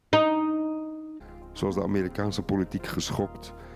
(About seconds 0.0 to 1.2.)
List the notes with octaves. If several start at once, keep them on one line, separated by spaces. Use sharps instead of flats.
D#4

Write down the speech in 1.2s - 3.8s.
Zoals de Amerikaanse politiek geschokt